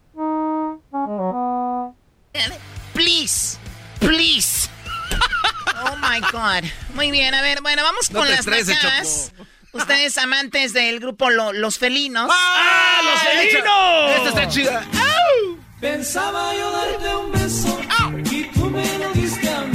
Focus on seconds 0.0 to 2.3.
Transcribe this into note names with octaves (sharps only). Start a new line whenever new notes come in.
D#4
C#4
G#3
F#3
B3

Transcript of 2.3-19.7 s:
please, please. Oh my god. Muy bien, a ver, bueno, vamos No con las estreses, nacadas. Ustedes amantes del grupo Lo- Los Felinos. ¡Ah, los felinos! Esta está chida. Pensaba yo darte un beso y